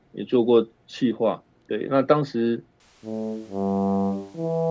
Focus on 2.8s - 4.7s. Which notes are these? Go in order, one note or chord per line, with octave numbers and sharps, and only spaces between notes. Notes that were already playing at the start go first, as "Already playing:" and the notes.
A2
G2
E3